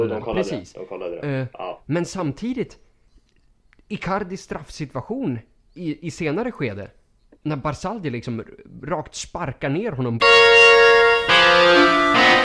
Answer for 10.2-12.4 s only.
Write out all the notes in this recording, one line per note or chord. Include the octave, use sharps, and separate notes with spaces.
A#4 C#5 F5 A#5
F3 G#4 B4 D6
D4 E5 D6
A#2 B3 C4 D#5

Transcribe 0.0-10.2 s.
jo, det. de kollade Precis. Det. De kollade det. Eh, Ja. Men samtidigt, Icardis straffsituation i, i senare skede, när Barsaldi liksom rakt sparkar ner honom